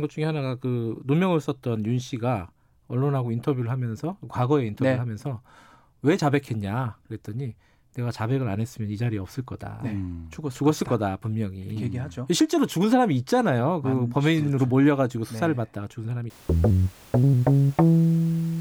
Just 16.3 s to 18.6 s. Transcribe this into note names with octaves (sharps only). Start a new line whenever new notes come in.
E2
A2
F#2
B2
C#3
B2
C#3
E3